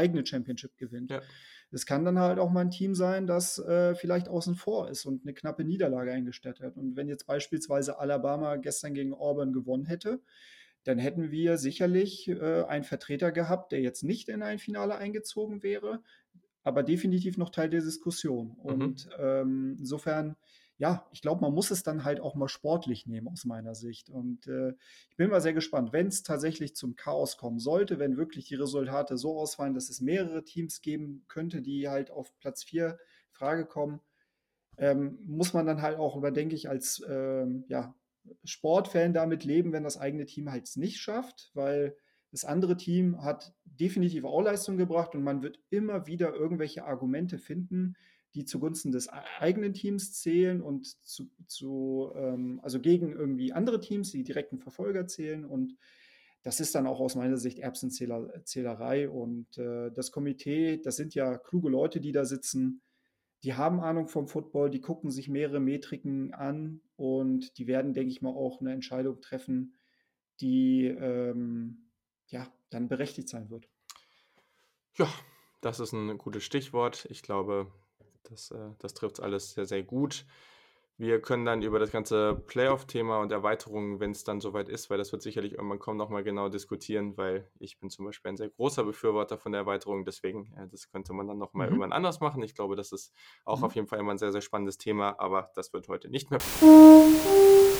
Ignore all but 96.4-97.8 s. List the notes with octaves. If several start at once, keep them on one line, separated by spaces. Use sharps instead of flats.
D#4
G4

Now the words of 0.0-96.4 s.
eigene Championship gewinnt. Ja. Es kann dann halt auch mal ein Team sein, das äh, vielleicht außen vor ist und eine knappe Niederlage eingestellt hat. Und wenn jetzt beispielsweise Alabama gestern gegen Auburn gewonnen hätte, dann hätten wir sicherlich äh, einen Vertreter gehabt, der jetzt nicht in ein Finale eingezogen wäre, aber definitiv noch Teil der Diskussion. Mhm. Und ähm, insofern ja, ich glaube, man muss es dann halt auch mal sportlich nehmen aus meiner Sicht. Und äh, ich bin mal sehr gespannt, wenn es tatsächlich zum Chaos kommen sollte, wenn wirklich die Resultate so ausfallen, dass es mehrere Teams geben könnte, die halt auf Platz 4 Frage kommen, ähm, muss man dann halt auch, denke ich, als ähm, ja, Sportfan damit leben, wenn das eigene Team halt es nicht schafft, weil das andere Team hat definitiv auch Leistung gebracht und man wird immer wieder irgendwelche Argumente finden, die zugunsten des eigenen Teams zählen und zu, zu ähm, also gegen irgendwie andere Teams, die direkten Verfolger zählen. Und das ist dann auch aus meiner Sicht Erbsenzählerei. Und äh, das Komitee, das sind ja kluge Leute, die da sitzen. Die haben Ahnung vom Football, die gucken sich mehrere Metriken an und die werden, denke ich mal, auch eine Entscheidung treffen, die ähm, ja dann berechtigt sein wird. Ja, das ist ein gutes Stichwort. Ich glaube, das, äh, das trifft alles sehr, sehr gut. Wir können dann über das ganze Playoff-Thema und Erweiterungen, wenn es dann soweit ist, weil das wird sicherlich irgendwann kommen, nochmal genau diskutieren, weil ich bin zum Beispiel ein sehr großer Befürworter von der Erweiterung. Deswegen, äh, das könnte man dann nochmal mhm. irgendwann anders machen. Ich glaube, das ist auch mhm. auf jeden Fall immer ein sehr, sehr spannendes Thema, aber das wird heute nicht mehr